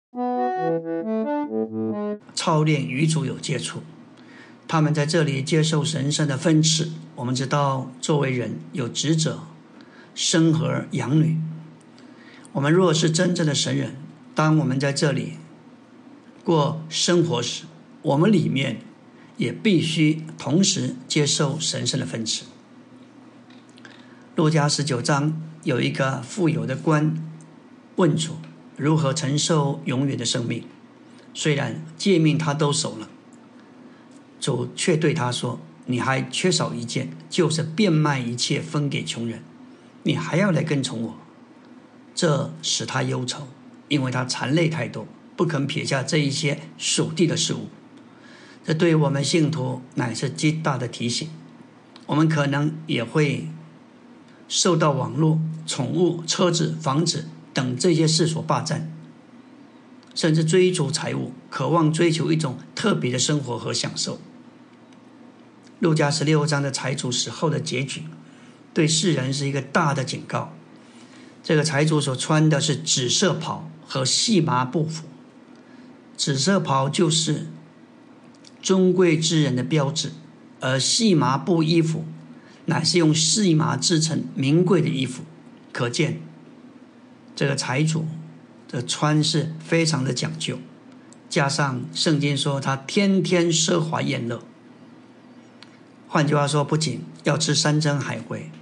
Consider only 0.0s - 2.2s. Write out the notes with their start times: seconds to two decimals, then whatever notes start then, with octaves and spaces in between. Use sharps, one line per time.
0.16 B3
0.37 F#4
0.58 E3
0.81 E3
1.02 A3
1.23 D4
1.46 A2
1.67 A2
1.89 G#3